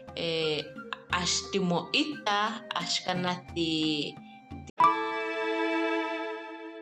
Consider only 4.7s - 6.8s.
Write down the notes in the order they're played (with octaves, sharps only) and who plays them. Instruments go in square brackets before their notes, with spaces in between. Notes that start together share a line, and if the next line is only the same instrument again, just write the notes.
[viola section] E4 A4 A5 [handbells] B5 D6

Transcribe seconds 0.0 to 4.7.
eh, ashtimo ita ashkanati